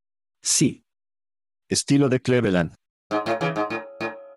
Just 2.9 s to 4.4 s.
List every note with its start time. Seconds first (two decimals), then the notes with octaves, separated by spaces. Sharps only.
3.11 G#2
3.26 A2
3.41 C#3 E3
3.56 G#2
3.70 A2
4.01 A2